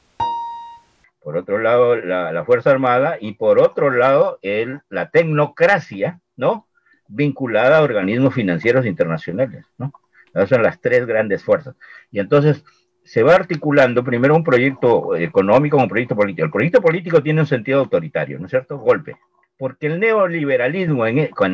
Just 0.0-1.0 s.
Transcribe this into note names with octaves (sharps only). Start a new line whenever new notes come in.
A#5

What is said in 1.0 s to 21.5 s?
por otro lado, la, la Fuerza Armada y por otro lado, el, la tecnocracia, ¿no? Vinculada a organismos financieros internacionales, ¿no? Esas son las tres grandes fuerzas. Y entonces, se va articulando primero un proyecto económico con un proyecto político. El proyecto político tiene un sentido autoritario, ¿no es cierto? Golpe. Porque el neoliberalismo, en, e,